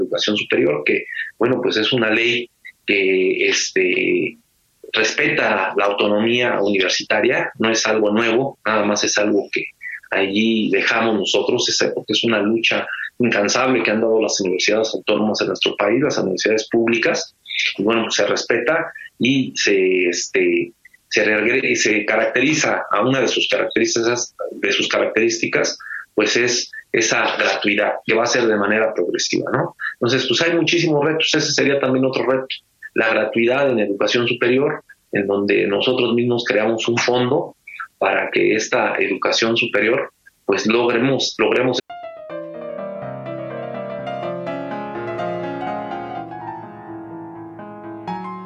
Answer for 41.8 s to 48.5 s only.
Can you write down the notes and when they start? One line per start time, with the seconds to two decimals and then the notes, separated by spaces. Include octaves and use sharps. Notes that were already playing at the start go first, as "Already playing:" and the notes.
41.90 F5
42.03 E5
42.17 D#5
42.29 E3 C5 D5
42.54 A#3 D#5
42.61 D5
42.69 C#5 D#5
42.78 G3 D5 E5
42.95 E5
43.02 C3 D#5 F5
43.26 E3 D5 E5
43.38 C#5 D#5
43.50 A#3 C5 D5
43.57 E5
43.62 D#5 F5
43.74 G3 D5 E5
43.90 D5 E5
43.99 C3
44.07 D#5 F5
44.22 F3 D5 E5
44.46 C#4 D5 E5
44.71 G#3
44.95 A#2
45.07 E5
45.18 F3 D#5 F5
45.43 C#4
45.61 F#5
45.67 G#3 D#5 F5
45.90 A#2 F5 G5
46.10 F#5
46.15 E3 F5 G5
46.31 F#5 G#5
46.39 A2 A#5
46.46 G5 A5
46.63 G#3
46.87 A2
47.11 E3
47.35 A2
47.59 G#3
47.83 A2
48.07 F#3 G#5 A#5
48.24 C6